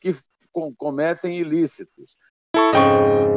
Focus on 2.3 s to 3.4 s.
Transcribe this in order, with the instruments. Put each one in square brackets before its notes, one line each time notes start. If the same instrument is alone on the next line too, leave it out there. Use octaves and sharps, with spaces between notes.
[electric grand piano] E4 A4 C#6
[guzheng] F2 G#2 C#3 [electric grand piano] D#5 G5 C#6